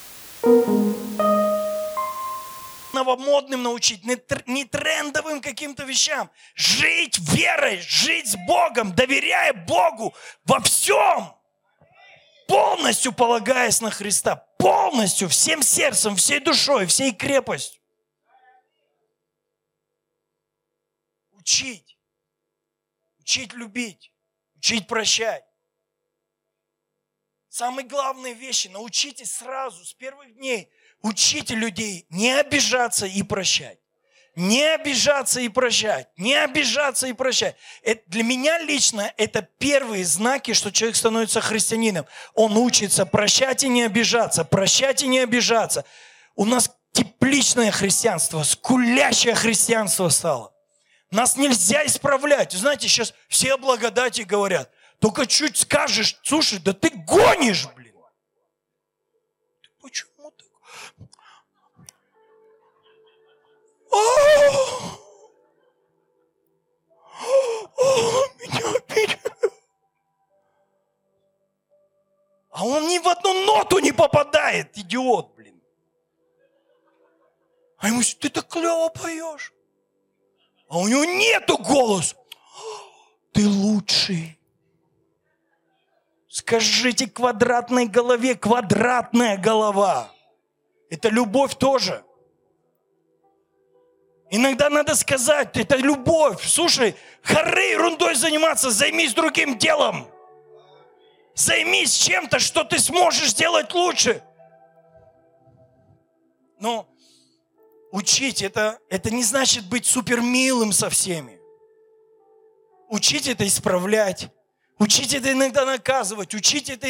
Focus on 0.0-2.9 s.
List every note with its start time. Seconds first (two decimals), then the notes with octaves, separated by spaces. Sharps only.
0.44 B3 A#4
0.68 G#3
1.19 D#5
1.97 C6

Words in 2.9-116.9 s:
новомодным научить, не трендовым каким-то вещам. Жить верой, жить с Богом, доверяя Богу во всем полностью полагаясь на Христа, полностью, всем сердцем, всей душой, всей крепостью. Учить. Учить любить. Учить прощать. Самые главные вещи научитесь сразу, с первых дней. Учите людей не обижаться и прощать. Не обижаться и прощать. Не обижаться и прощать. Это, для меня лично это первые знаки, что человек становится христианином. Он учится прощать и не обижаться. Прощать и не обижаться. У нас тепличное христианство, скулящее христианство стало. Нас нельзя исправлять. Знаете, сейчас все благодати говорят. Только чуть скажешь, слушай, да ты гонишь, блин. Почему меня обидели. А он ни в одну ноту не попадает, идиот, блин. А ему, ты так клево поешь. А у него нету голос. Ты лучший. Скажите квадратной голове, квадратная голова. Это любовь тоже. Иногда надо сказать, это любовь. Слушай, хоры ерундой заниматься, займись другим делом. Займись чем-то, что ты сможешь сделать лучше. Но учить это, это не значит быть супер милым со всеми. Учить это исправлять. Учить это иногда наказывать. Учить это